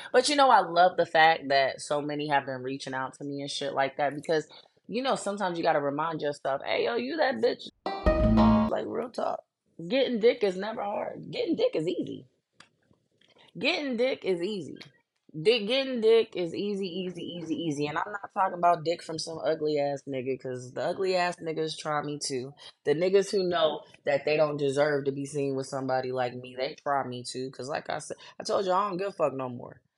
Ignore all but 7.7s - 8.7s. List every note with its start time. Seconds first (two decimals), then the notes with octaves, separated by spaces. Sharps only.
7.86 G4
8.06 E4 D#5
8.20 A1 A3
8.37 G#3 A#3 C#4